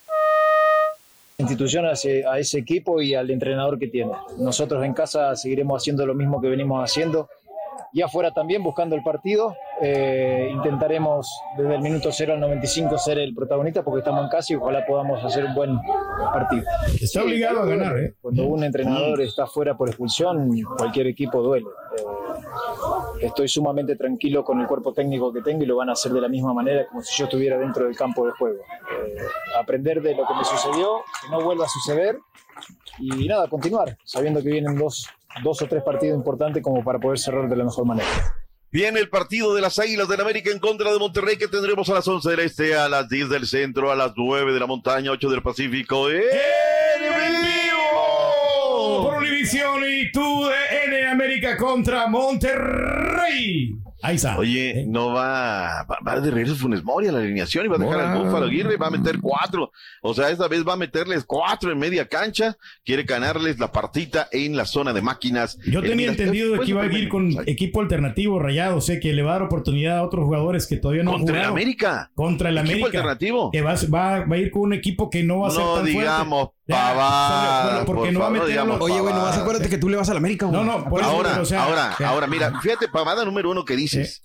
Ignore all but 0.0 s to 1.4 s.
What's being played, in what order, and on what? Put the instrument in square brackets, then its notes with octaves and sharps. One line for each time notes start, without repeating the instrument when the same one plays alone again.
[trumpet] D#5